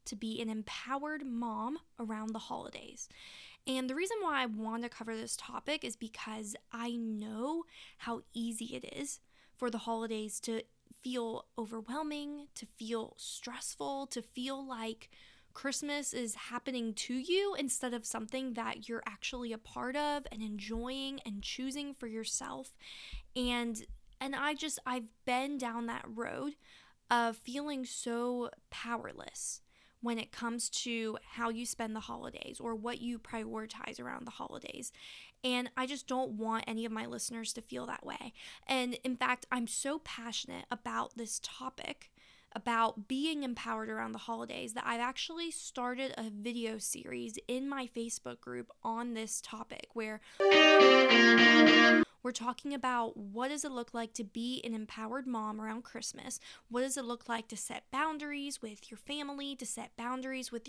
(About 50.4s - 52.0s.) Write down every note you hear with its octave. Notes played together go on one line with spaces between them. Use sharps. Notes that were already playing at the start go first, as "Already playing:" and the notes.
Already playing: G4 D5
D#4
C4 F4
A#3
A#3 D#4
A#3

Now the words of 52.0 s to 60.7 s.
we're talking about what does it look like to be an empowered mom around Christmas? What does it look like to set boundaries with your family, to set boundaries with